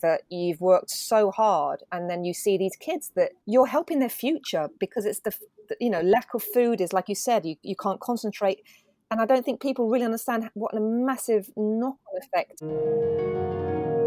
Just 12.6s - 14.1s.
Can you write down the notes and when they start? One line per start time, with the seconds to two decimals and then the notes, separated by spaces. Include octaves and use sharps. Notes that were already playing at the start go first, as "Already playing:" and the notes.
Already playing: D#3 D#4 F4
12.69 C2
12.85 G#3
13.02 F2
13.18 G#3 F#4
13.35 F#2
13.51 A#3 F4
13.59 D#4
13.67 A#2 C#4
13.76 D#4
13.83 D#3